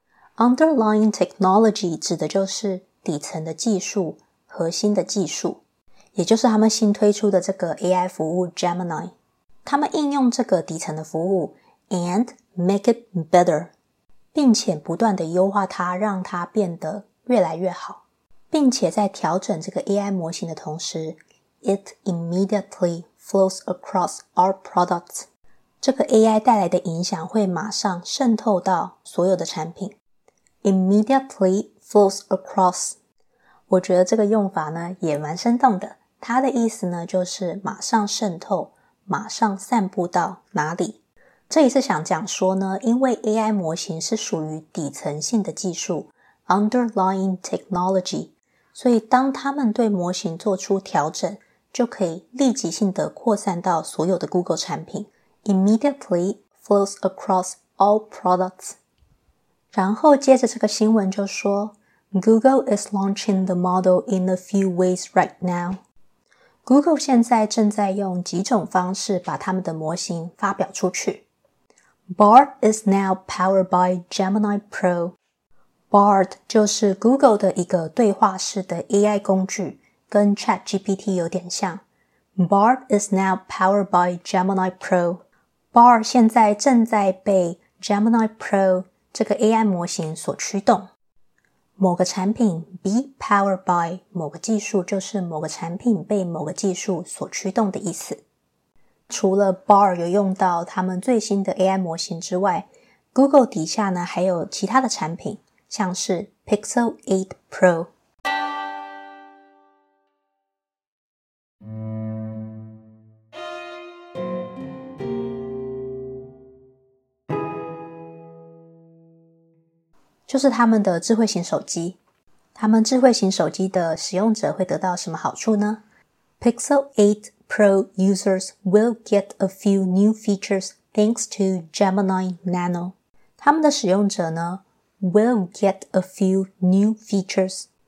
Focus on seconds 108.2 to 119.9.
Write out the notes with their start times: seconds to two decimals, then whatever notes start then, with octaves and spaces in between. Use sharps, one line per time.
108.25 D4 G4
111.64 A2
113.32 F4 D#5
114.15 A#2 E3 F#3 C5
114.56 D3 C4
114.98 D2 C3 A#3 G4 A#4
117.30 E3 G#4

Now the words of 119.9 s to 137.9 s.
就是他们的智慧型手机，他们智慧型手机的使用者会得到什么好处呢？Pixel 8 Pro users will get a few new features thanks to Gemini Nano。他们的使用者呢，will get a few new features，